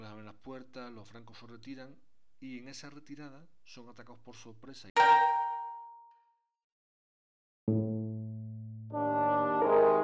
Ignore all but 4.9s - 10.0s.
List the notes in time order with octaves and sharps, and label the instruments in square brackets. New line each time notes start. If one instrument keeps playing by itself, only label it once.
[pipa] A#4 G5
[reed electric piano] A2
[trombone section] D#2 D4
[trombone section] C3 D#3 G#3 [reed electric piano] A#4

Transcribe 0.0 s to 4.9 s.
les abren las puertas, los francos se retiran y en esa retirada son atacados por sorpresa